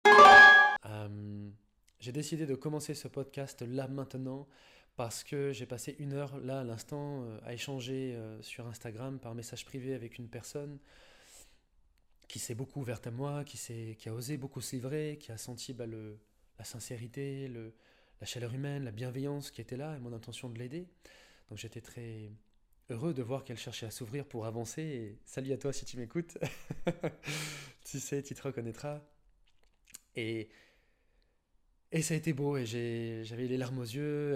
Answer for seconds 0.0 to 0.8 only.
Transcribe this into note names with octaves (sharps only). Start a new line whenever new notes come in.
G#4
C6
D5
G5
G#5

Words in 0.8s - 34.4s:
Euh, j'ai décidé de commencer ce podcast là maintenant parce que j'ai passé une heure là à l'instant euh, à échanger sur Instagram par message privé avec une personne qui s'est beaucoup ouverte à moi, qui, a osé beaucoup se livrer, qui a senti bah, le, la sincérité, le, la chaleur humaine, la bienveillance qui était là et mon intention de l'aider. Donc j'étais très, heureux de voir qu'elle cherchait à s'ouvrir pour avancer. Salut à toi si tu m'écoutes. tu sais, tu te reconnaîtras. Et, et ça a été beau. Et j'avais les larmes aux yeux.